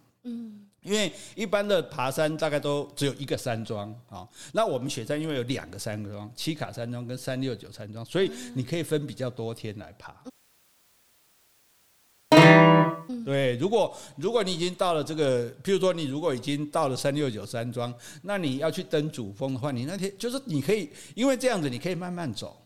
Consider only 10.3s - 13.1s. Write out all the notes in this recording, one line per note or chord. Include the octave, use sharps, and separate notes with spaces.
E3 G3 D#4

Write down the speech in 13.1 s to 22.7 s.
对，如果如果你已经到了这个，譬如说你如果已经到了三六九山庄，那你要去登主峰的话，你那天就是你可以，因为这样子你可以慢慢走。